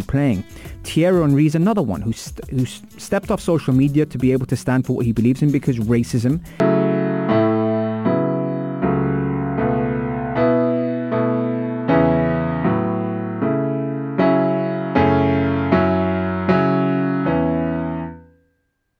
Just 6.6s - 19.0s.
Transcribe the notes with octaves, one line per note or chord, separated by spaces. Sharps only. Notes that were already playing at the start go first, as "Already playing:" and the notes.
Already playing: C#3 F#3 A3 E4
A2 A3 E4
C#3 F#3 B3 E4
C#2 C#3 F#3 A3
C#2 B2 A3
B2 B3 E4
B2 A3 E4
E2 C#3 E3 C#4 E4
A2 F#3 B3
C#3 A3 E4
C#3 F#3 C#4 E4
F#2 C#3 A3 C#4 E4
F#2 F#3 C#4 E4
C#3 F#3 C#4 E4
E2 E3 C#4 E4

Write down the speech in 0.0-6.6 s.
to be playing. Thierry Henry is another one who, st- who stepped off social media to be able to stand for what he believes in because racism